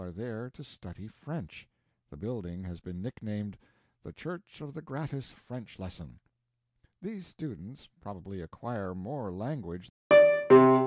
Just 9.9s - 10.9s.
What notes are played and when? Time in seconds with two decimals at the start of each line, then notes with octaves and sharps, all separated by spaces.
10.11 D5
10.50 C3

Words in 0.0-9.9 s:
are there to study French. The building has been nicknamed the Church of the Gratis French Lesson. These students probably acquire more language